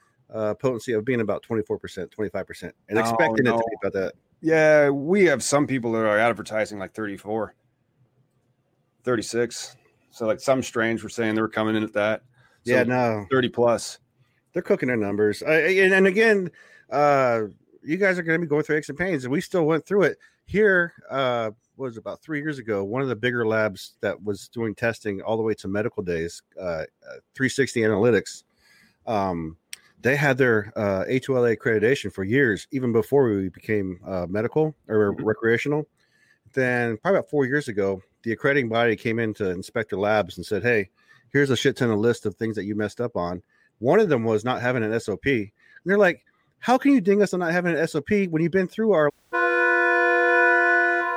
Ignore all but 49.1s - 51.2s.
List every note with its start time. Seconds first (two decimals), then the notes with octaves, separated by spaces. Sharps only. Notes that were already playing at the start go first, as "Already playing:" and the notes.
49.33 F4 B4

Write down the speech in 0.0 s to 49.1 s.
uh, potency of being about 24%, 25%, and expecting no. it to be about that. Yeah, we have some people that are advertising like 34, 36. So like some strains were saying they were coming in at that. So yeah, no, 30 plus. they're cooking their numbers. I, and, and again, uh, you guys are going to be going through aches and pains, and we still went through it here. Uh, what was about three years ago? One of the bigger labs that was doing testing all the way to medical days, uh, uh, 360 Analytics. Um, they had their uh, A2LA accreditation for years, even before we became uh, medical or Mhm. recreational. Then, probably about four years ago, the accrediting body came in to inspect their labs and said, "Hey, here's a shit ton of list of things that you messed up on." One of them was not having an SOP. And they're like, "How can you ding us on not having an SOP when you've been through our